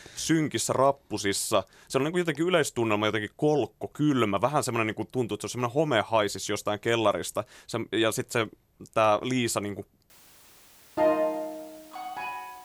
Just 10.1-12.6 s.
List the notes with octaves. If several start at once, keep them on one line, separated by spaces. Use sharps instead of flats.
D#4 F4 A#4 D#5 F5 A5
F#5 C#6 D#6
F#4 G#5 B5